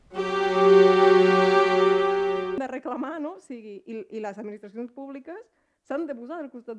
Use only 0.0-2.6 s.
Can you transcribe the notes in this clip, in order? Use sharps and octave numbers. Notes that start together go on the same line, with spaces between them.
F#3 G4